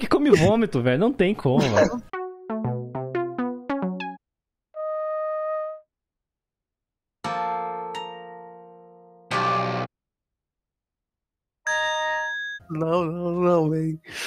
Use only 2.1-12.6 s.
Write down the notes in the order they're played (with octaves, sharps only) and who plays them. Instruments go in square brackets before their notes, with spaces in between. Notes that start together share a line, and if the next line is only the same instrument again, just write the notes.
[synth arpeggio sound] F#4
A3
B2
C3
F4
B3
C#4
F#3
G#5
[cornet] D#5
[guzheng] F3 A#3 A4
A#5
[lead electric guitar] B1 [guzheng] F3 G4 D5
[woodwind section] D#5 A#5 [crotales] G#6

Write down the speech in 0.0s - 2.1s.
que come vômito, velho. Não tem como, velho.